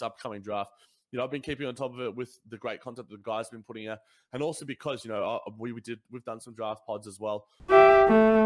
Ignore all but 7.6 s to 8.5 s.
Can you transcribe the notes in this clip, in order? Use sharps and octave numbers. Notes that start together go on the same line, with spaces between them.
G4 E5
A3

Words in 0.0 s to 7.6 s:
upcoming draft, you know, I've been keeping on top of it with the great content that the guys have been putting out. And also because, you know, we, we did, we've done some draft pods as well,